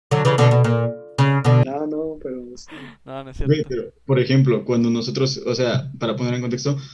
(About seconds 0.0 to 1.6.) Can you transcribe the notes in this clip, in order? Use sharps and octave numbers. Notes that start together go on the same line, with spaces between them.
D3 F#3
C#3 E3
B2 D3
B2
A#2
C#3
B2 D3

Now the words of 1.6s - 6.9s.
No, no, pero sí. No, no es Güey, cierto. pero, por ejemplo, cuando nosotros, o sea, para poner en contexto,